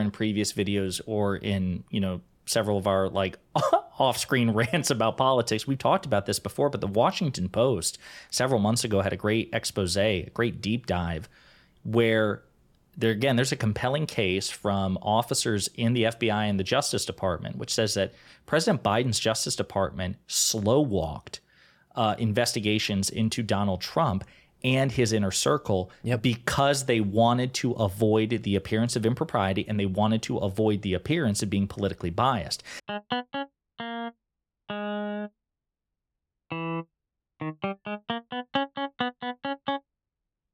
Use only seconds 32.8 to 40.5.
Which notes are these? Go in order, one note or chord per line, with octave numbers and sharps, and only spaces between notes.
G#3
B3
C#4
A#3
G#3
E3
D#3
G3
G#3
A#3
B3
C#4
C#4
B3
B3
C#4
C#4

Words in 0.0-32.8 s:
in previous videos or in you know several of our like off-screen rants about politics. We've talked about this before, but the Washington Post several months ago had a great expose, a great deep dive, where there again, there's a compelling case from officers in the FBI and the Justice Department, which says that President Biden's Justice Department slow walked uh, investigations into Donald Trump and his inner circle yep. because they wanted to avoid the appearance of impropriety and they wanted to avoid the appearance of being politically biased.